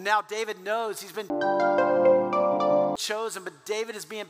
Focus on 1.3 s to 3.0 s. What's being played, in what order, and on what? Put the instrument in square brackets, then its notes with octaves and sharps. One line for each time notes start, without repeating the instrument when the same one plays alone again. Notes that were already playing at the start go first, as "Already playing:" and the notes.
Already playing: [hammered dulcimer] D3 D4 F4 G4
[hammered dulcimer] G3 [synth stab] G5
[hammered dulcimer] A#3 [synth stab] F5
[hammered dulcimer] A#2 [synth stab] C5
[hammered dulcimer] G3
[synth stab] C5
[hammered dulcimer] C4
[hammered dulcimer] A#3 [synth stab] D5
[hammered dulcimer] D3
[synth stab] D5
[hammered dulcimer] D3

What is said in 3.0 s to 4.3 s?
chosen, but David is being